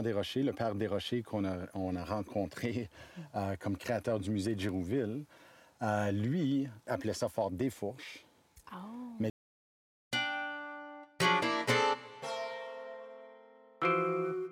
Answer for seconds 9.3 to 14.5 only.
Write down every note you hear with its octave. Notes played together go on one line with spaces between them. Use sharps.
D4 G5
F3 F#3 D4 G#4
A#3 D4 E4
G#3 C4 D4 A4
A3 C4 A#4
E3 F3 F#4 C5 E6 D7